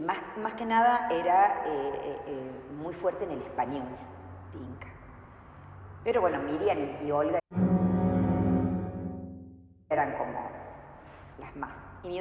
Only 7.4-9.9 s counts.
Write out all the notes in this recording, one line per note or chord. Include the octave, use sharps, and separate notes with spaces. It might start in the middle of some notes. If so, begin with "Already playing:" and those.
C2 F2 G#2 F#3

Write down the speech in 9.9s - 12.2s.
eran como las más. Y mi